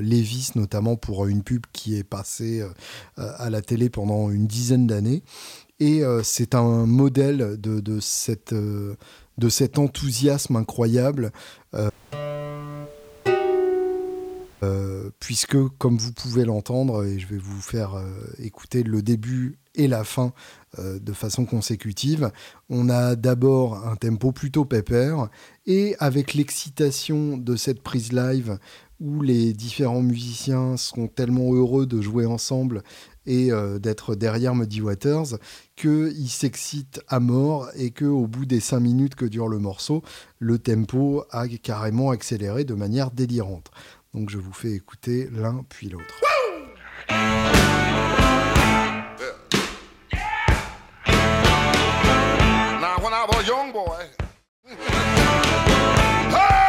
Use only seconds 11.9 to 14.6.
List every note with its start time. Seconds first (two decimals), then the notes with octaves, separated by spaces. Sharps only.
12.12 D3
13.26 D#4 F#4 G4